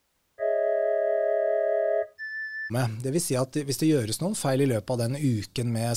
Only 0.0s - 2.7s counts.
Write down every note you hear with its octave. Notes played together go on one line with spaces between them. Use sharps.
G#4 C#5 D#5 E5
A6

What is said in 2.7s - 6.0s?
med. Det vil si at Hvis det gjøres noen feil i løpet av den uken med